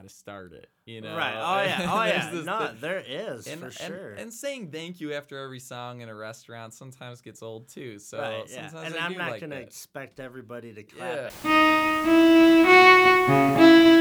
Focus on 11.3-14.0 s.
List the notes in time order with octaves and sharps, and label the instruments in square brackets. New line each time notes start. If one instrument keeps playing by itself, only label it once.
[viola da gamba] D#4
E4
F#4
C#3
E4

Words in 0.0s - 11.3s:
to start it, you know? right. Oh yeah. Oh yeah. this No, there is and, for sure. And, saying thank you after every song in a restaurant sometimes gets old too. So right. Yeah. And I I'm do not like gonna that. expect everybody to clap Yeah.